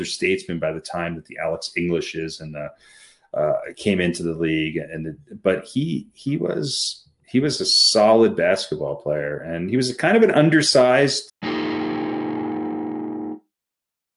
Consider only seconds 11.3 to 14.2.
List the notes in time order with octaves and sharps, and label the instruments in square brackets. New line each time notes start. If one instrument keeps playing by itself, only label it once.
[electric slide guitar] G#3 A#3 D#4 F4 G4 A4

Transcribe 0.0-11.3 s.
statesman by the time that the Alex Englishes and the, uh, came into the league. And the, but he he was he was a solid basketball player, and he was a kind of an undersized